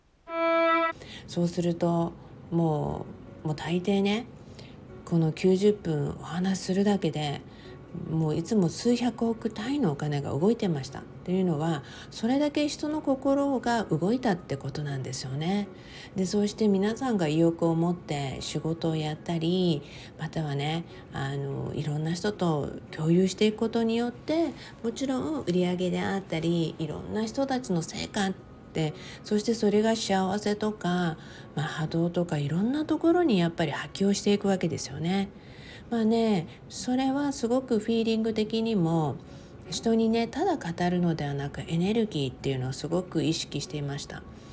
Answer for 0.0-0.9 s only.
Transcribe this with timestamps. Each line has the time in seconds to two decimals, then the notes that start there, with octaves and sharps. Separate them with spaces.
0.30 E4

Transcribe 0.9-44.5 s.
そうするともうもう大抵ね この90分お話しするだけで もういつも数百億単位のお金が動いてましたっていうのはそれだけ人の心が動いたってことなんですよね。でそうして皆さんが意欲を持って仕事をやったりまたはねあのいろんな人と共有していくことによってもちろん売り上げであったりいろんな人たちの成果ってそしてそれが幸せとか、まあ、波動とかいろんなところにやっぱり波及していくわけですよね。まあねそれはすごくフィーリング的にも人にねただ語るのではなくエネルギーっていうのをすごく意識していました。